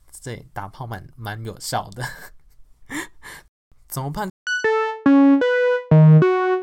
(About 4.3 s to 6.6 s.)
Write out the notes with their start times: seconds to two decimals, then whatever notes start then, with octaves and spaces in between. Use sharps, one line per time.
4.47 F#6
4.64 A4
5.06 C#4
5.41 B4
5.91 D#3
6.22 F#4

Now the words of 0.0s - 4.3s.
对，打炮蛮蛮有效的。怎么办？